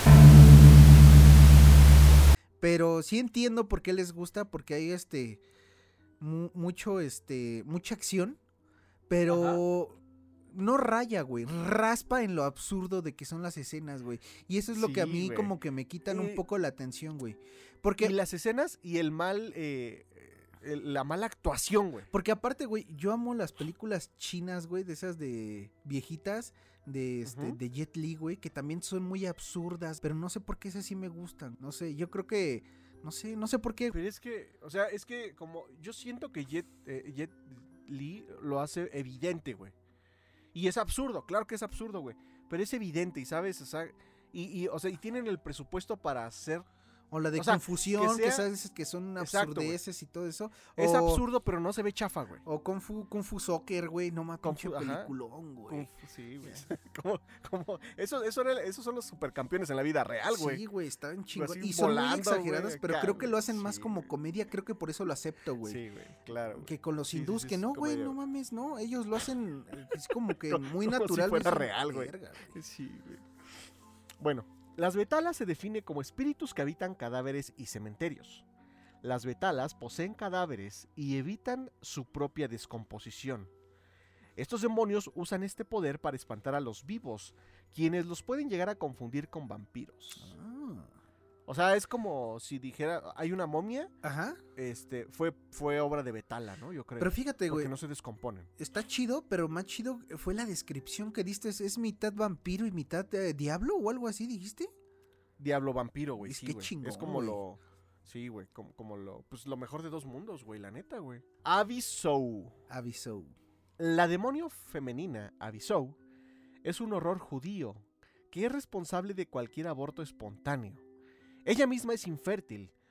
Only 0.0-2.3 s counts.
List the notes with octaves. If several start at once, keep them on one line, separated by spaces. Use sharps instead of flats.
C#2 D3 A3